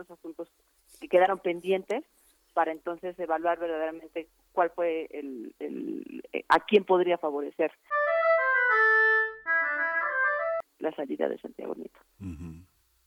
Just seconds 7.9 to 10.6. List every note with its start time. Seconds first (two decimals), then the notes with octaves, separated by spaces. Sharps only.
7.91 D5
8.07 E5
8.22 E5
8.38 C5
8.54 B4
8.69 A4
9.46 E4
9.62 D4
9.77 E4
9.93 E4
10.02 D5
10.09 C5
10.24 D5
10.39 E5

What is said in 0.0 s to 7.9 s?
los asuntos que quedaron pendientes para entonces evaluar verdaderamente cuál fue el, el, eh, a quién podría favorecer